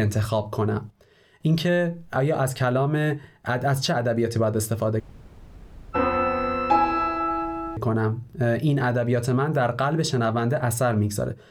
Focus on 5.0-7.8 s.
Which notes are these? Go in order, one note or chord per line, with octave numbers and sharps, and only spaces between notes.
F2 B3 C4 E6
E4 G#5